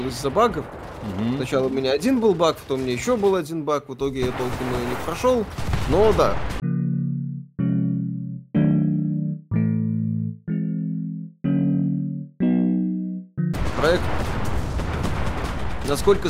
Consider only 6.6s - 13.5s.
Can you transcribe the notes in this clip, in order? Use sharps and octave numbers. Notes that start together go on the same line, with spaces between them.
C#3 F3 A#3
C3 F3 G#3 C#4
D#3 F#3 A3 D4
A2 E3 A3
E3 G#3 C4
D3 F#3 A#3 C#4
F#3 B3 D#4
D3 F3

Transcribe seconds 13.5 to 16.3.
проект насколько